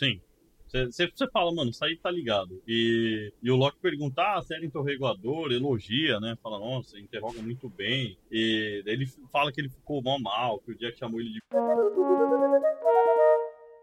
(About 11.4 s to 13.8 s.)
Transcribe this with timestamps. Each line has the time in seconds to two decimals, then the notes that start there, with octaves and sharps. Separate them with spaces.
11.53 A#3 C#5
11.68 D#5
11.77 A#4
11.82 G#4
11.96 C#4 F#4
12.08 F#4
12.19 A#4
12.30 B4
12.41 C#5
12.52 C#5
12.63 D#5
12.85 A#4 E5
12.95 F#5
13.07 E5
13.17 D#5